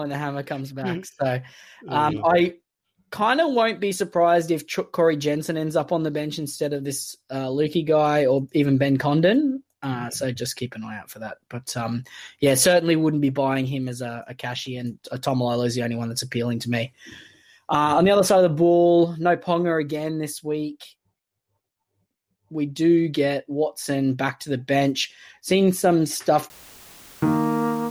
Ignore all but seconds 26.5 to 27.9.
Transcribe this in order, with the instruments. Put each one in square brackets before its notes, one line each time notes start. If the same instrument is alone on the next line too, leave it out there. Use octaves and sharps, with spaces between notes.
[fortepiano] D#3 [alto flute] A#3